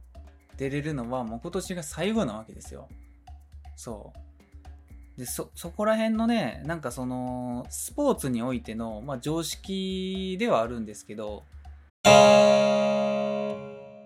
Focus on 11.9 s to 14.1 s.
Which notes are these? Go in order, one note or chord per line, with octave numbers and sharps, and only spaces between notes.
C#3 G#3 F5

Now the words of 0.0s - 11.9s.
出れるのはもう今年が最後なわけですよ。そう。で、そ、そこら辺のね、なんかその、スポーツにおいての、まあ常識ではあるんですけど、